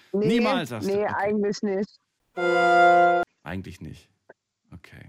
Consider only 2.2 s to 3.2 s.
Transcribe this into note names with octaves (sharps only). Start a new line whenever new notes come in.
F3 B4 F5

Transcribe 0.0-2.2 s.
Nee, Niemals sagst nee, du. Okay. eigentlich nicht.